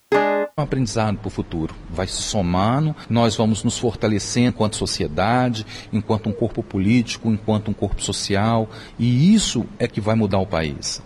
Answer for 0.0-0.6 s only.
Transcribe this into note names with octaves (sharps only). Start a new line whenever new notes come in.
G#3 D4 G#4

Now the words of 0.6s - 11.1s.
é um aprendizado para o futuro. Vai se somando, nós vamos nos fortalecendo enquanto sociedade, enquanto um corpo político, enquanto um corpo social, e isso é que vai mudar o país.